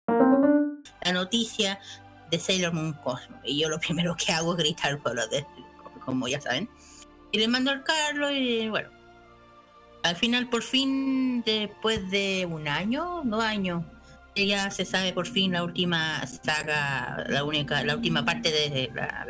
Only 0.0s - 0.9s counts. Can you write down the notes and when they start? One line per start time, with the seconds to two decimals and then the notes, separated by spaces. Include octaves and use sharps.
0.08 A#3
0.20 C4
0.31 C#4
0.43 D4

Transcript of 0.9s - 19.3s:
la noticia de Sailor Moon Cosmos. Y yo lo primero que hago es gritar por lo de, como ya saben. Y le mando al Carlos y bueno, al final, por fin, después de un año, dos años, ya se sabe por fin la última saga, la única, la última parte de la